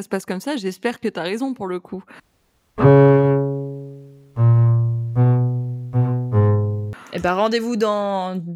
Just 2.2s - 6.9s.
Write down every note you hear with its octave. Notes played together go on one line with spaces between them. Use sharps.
C#3
A#2
B2
B2
G#2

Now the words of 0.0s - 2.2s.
se passe comme ça. J'espère que t'as raison pour le coup.